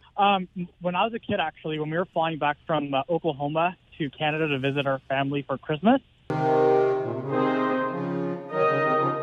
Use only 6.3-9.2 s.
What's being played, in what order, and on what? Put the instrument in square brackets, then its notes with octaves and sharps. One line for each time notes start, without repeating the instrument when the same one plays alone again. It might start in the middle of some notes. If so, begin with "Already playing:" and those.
Already playing: [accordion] C3 D#3
A#2
C3
C#3
[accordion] C3 D#3 [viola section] C4 D#4 G#4 C5
[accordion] C#3 F3
[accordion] D#3 F#3 [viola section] D#4 A#4 D#5
[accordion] C3
C#3
C3 D#3
C#3 F3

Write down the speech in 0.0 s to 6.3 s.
Um, when I was a kid, actually, when we were flying back from uh, Oklahoma to Canada to visit our family for Christmas,